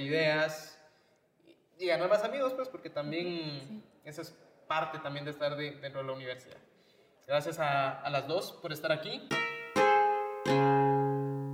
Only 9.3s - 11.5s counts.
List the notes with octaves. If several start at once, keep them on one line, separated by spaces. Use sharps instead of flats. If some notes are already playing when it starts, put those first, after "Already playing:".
A#4 E5
G#4 A4 C5
C#3 G#4 C5